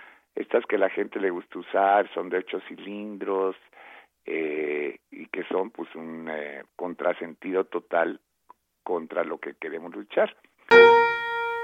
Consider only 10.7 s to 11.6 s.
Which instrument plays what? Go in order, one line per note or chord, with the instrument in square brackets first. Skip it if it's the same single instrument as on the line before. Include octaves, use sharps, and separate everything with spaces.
[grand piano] A#4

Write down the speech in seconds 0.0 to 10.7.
Estas que la gente le gusta usar, son de ocho cilindros, eh, y que son pues un eh, contrasentido total contra lo que queremos luchar.